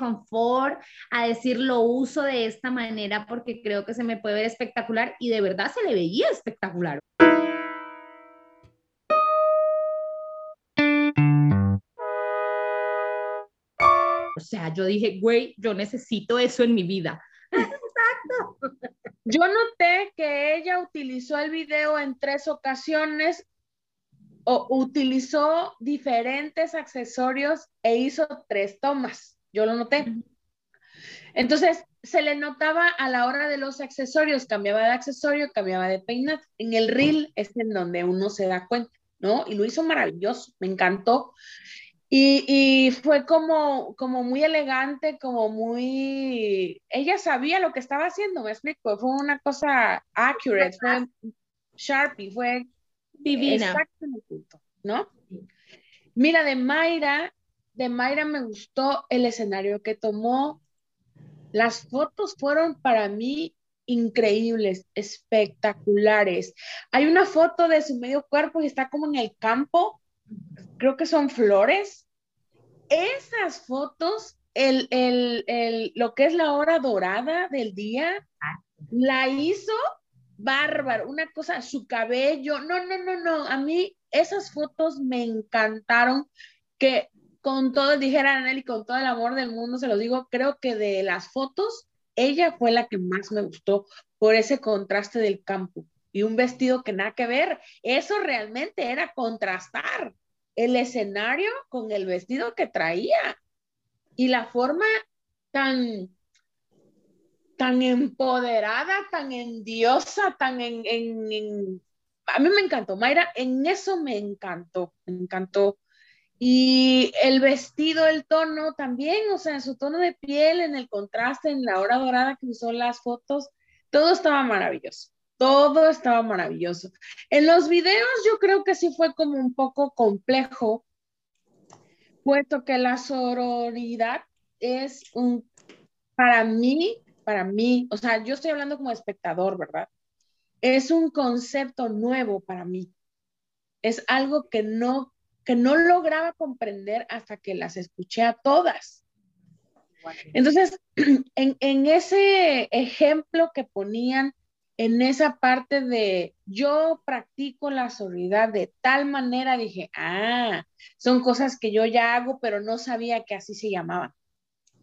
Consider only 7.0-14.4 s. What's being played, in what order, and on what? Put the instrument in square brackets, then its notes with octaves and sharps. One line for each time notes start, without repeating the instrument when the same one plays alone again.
[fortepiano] D#4 E4 B4
[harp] D#5
[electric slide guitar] D4
D3
G2
[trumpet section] G#4 B4 D#5
[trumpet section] F4 D5 E5 [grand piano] C#6 D6 C#7